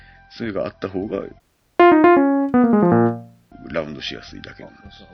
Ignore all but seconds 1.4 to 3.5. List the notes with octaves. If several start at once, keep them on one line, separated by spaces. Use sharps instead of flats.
F4
D#4
F4
C#4
B3
A#3
G#3
F3
A#2